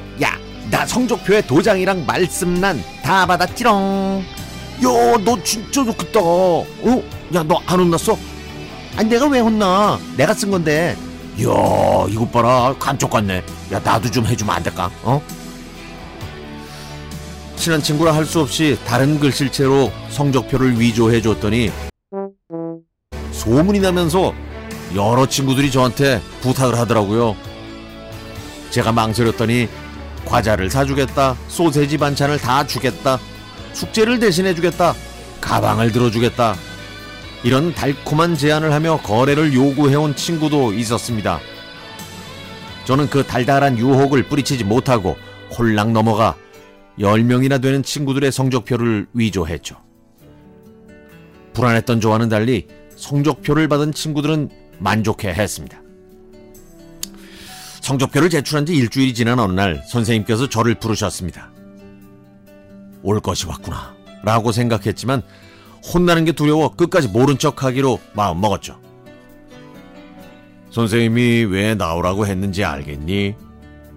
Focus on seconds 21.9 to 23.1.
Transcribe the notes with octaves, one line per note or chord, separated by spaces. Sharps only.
G3
E3